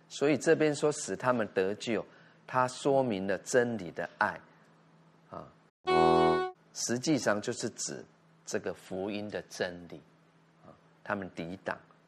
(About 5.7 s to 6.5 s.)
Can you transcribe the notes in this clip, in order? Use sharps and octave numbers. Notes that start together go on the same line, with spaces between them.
E2 F#4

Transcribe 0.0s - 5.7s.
所以这边说使他们得救，它说明了真理的爱，啊，